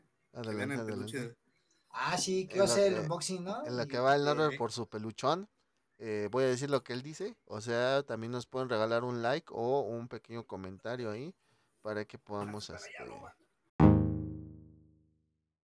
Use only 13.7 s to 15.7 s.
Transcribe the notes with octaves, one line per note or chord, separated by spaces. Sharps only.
D#2 G#2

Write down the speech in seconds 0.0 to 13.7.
Que vean Adelante, el adelante. peluche. Ah, sí, que En va a lo ser el que- unboxing, ¿no? En la que va el Norbert eh, por su peluchón. eh, voy a decir lo que él dice. O sea, también nos pueden regalar un like o un pequeño comentario ahí. para que podamos este,